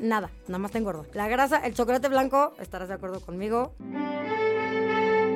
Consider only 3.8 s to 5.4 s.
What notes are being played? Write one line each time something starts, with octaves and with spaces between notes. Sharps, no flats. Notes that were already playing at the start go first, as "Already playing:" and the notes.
Already playing: A2 G3 C4
D4
A4
A4
A4